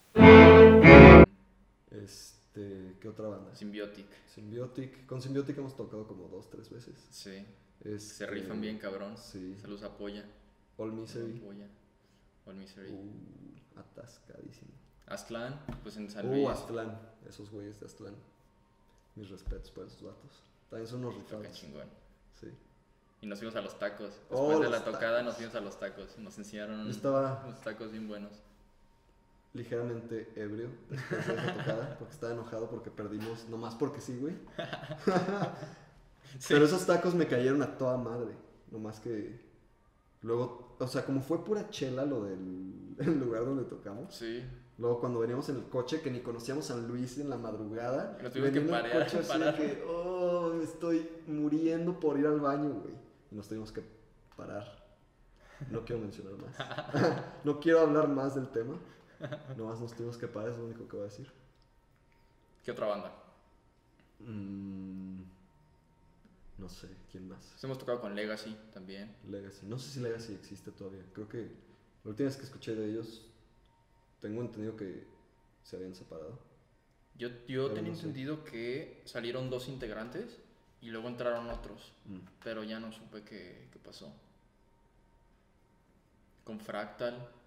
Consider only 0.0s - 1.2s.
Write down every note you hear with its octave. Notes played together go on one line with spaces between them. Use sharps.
F2 E3 A3
D2 C#3 E3